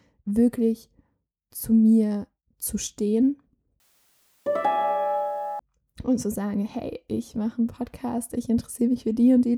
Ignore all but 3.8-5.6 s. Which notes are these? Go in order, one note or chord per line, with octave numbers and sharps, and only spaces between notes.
D5
E5
G#5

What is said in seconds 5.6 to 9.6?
und zu sagen, hey, ich mache einen Podcast, ich interessiere mich für die und die